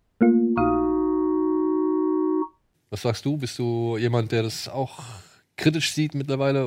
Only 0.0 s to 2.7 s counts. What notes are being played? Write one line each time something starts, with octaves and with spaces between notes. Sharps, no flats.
A3 A#3 F4
A#1 D#4 F#4 F5 D#6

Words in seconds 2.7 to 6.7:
Was sagst du? Bist du jemand, der das auch kritisch sieht mittlerweile?